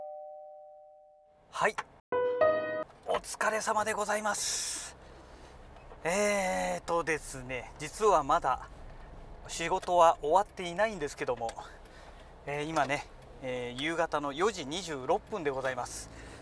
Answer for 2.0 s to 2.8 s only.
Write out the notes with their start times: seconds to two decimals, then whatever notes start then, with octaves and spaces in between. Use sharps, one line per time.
2.12 B4
2.41 D#5